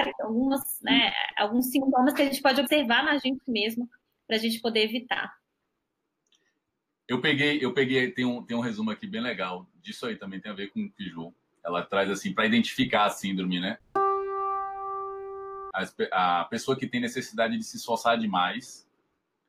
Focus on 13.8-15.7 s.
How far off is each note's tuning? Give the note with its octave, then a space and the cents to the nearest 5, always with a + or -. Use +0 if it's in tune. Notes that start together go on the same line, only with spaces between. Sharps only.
G4 -5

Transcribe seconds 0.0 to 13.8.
algumas, né, alguns sintomas que a gente pode observar na gente mesmo para a gente poder evitar. Eu peguei, eu peguei, tem um, tem um resumo aqui bem legal disso aí também tem a ver com o Pijou. Ela traz assim para identificar a síndrome, né?